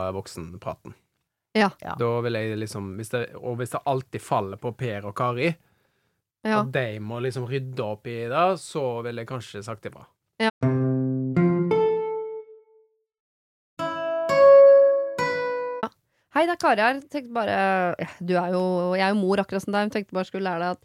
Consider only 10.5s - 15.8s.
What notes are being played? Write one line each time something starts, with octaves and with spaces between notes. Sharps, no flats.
C3
F3
A4
E4
C#5
B4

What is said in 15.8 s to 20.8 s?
Hei, det er Kari her. Tenkte bare Du er jo Jeg er jo mor akkurat som deg. Tenkte bare skulle lære deg at